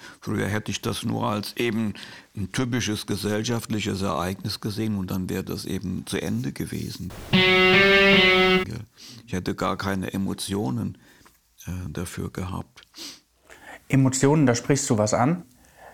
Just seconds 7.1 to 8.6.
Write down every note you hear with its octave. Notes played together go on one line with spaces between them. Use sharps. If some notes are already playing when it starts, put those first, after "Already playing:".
F#3
G3
F#3